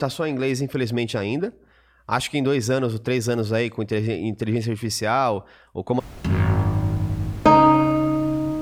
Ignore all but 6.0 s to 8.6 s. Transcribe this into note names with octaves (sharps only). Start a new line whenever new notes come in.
G#1 F#2
C#3 D#4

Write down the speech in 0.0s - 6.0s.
tá só em inglês, infelizmente, ainda. Acho que em dois anos ou três anos aí, com intelig- inteligência artificial, ou como